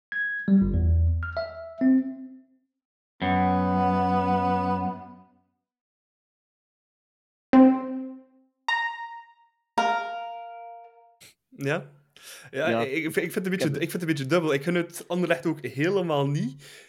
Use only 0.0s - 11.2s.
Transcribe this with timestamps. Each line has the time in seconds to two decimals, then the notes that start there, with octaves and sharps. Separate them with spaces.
0.12 G#6
0.48 G3
0.61 G1
0.74 E2
1.23 F6
1.37 E5
1.81 C4
3.22 F#2 B3
7.53 C4
8.68 A#5
9.78 A#4 F5 A#5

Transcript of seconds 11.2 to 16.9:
Ja? Ja, ja. Ik, ik, vind het een beetje, ik vind het een beetje dubbel. Ik gun het Anderlecht ook helemaal niet.